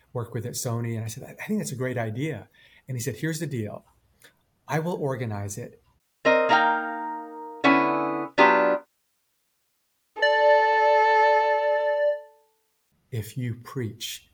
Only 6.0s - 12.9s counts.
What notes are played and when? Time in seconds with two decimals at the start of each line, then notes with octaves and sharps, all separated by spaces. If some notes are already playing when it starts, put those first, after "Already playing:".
6.25 C4 A#4 D#5
6.49 A#3 D#4 A#4 F5 G5
7.64 D3 B3 C#4 E4 G#5
8.38 F#3 B3 D4 F4 G4
10.22 A4 D5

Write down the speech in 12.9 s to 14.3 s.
if you preach.